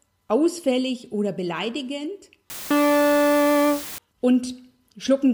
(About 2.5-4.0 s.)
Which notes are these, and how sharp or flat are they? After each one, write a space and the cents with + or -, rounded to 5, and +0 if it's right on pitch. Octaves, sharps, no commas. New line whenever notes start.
D4 -15